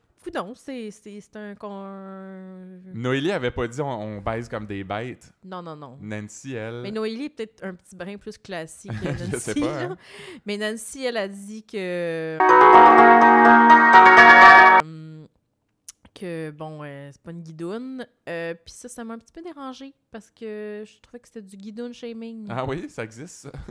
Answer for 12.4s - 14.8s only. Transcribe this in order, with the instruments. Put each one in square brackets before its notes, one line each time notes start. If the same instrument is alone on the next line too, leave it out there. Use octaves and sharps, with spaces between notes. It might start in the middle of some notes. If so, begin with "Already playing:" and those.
Already playing: [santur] D#4 F#4 C#5
F#3 B4
G#4
A#3 D#4 F#4
F#4
A#3 G#4
D#4
A#3
D#4
F#3 A#4
C#5
A#3 D#4 C#5
C#5
F#3 C#5
D#5